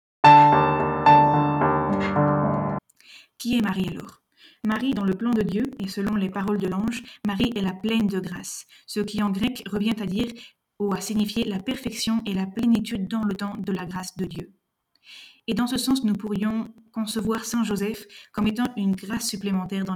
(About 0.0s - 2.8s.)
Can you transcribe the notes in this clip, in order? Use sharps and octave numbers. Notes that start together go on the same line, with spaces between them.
D3 A5
D#2
D#2
D3 A5
D3
D#2
G2
D3
A1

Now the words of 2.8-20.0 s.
Qui est Marie alors Marie, dans le plan de Dieu, et selon les paroles de l'ange, Marie est la pleine de grâce, ce qui en grec revient à dire ou à signifier la perfection et la plénitude dans le temps de la grâce de Dieu. Et dans ce sens, nous pourrions concevoir Saint Joseph comme étant une grâce supplémentaire dans